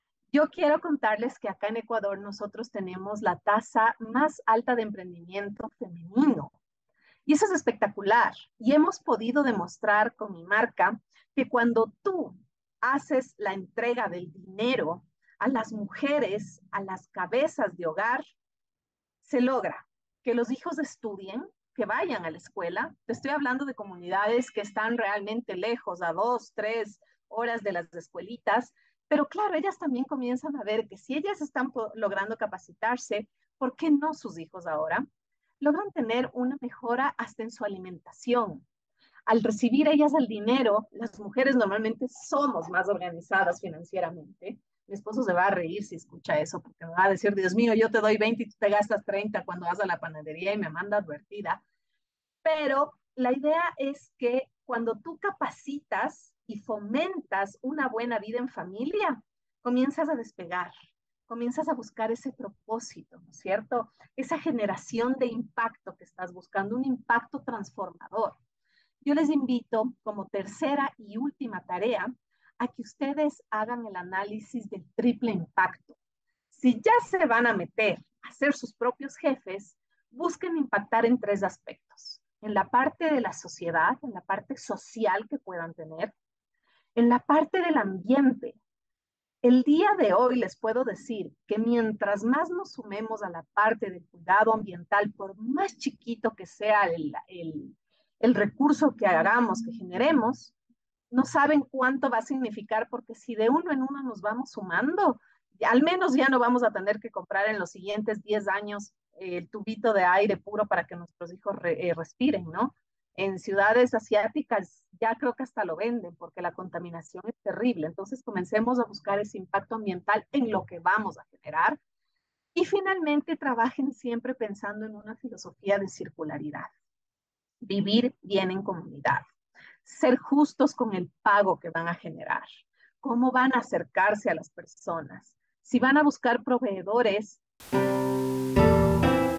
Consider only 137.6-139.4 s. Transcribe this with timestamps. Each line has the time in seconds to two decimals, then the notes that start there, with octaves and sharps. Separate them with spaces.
137.73 C3 G3
138.56 D1 E2 A#2 G3 A4
139.03 E3 C4 E4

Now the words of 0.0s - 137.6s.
Yo quiero contarles que acá en Ecuador nosotros tenemos la tasa más alta de emprendimiento femenino. Y eso es espectacular. Y hemos podido demostrar con mi marca que cuando tú haces la entrega del dinero a las mujeres, a las cabezas de hogar, se logra que los hijos estudien, que vayan a la escuela. Te estoy hablando de comunidades que están realmente lejos, a dos, tres horas de las escuelitas, pero claro, ellas también comienzan a ver que si ellas están logrando capacitarse, ¿por qué no sus hijos ahora? Logran tener una mejora hasta en su alimentación. Al recibir ellas el dinero, las mujeres normalmente somos más organizadas financieramente mi esposo se va a reír si escucha eso, porque me va a decir, Dios mío, yo te doy 20 y tú te gastas 30 cuando vas a la panadería y me manda advertida. Pero la idea es que cuando tú capacitas y fomentas una buena vida en familia, comienzas a despegar, comienzas a buscar ese propósito, ¿no es cierto? Esa generación de impacto que estás buscando, un impacto transformador. Yo les invito como tercera y última tarea a que ustedes hagan el análisis del triple impacto. Si ya se van a meter a ser sus propios jefes, busquen impactar en tres aspectos. En la parte de la sociedad, en la parte social que puedan tener, en la parte del ambiente. El día de hoy les puedo decir que mientras más nos sumemos a la parte del cuidado ambiental, por más chiquito que sea el, el, recurso que hagamos, que generemos, no saben cuánto va a significar, porque si de uno en uno nos vamos sumando, al menos ya no vamos a tener que comprar en los siguientes 10 años el tubito de aire puro para que nuestros hijos eh, respiren, ¿no? En ciudades asiáticas ya creo que hasta lo venden porque la contaminación es terrible. Entonces comencemos a buscar ese impacto ambiental en lo que vamos a generar. Y finalmente trabajen siempre pensando en una filosofía de circularidad. Vivir bien en comunidad ser justos con el pago que van a generar, cómo van a acercarse a las personas, si van a buscar proveedores.